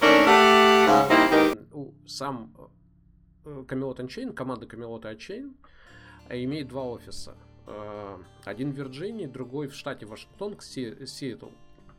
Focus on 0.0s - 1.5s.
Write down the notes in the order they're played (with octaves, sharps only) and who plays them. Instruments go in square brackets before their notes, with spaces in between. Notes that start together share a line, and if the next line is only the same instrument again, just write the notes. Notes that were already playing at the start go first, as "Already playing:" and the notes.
[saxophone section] D#3 A3 A#3 C#4 D4 A#4
A3 G4 F#5
G#2 C#3
G3 A#3 C4 D#4 E4
G#2 D#3 E3 A#3 D#4 G4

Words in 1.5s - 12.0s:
сам э, Camelot Unchained, команда Camelot Unchained имеет два офиса– Э, один в Вирджинии, другой в штате Вашингтон, Сиэтл.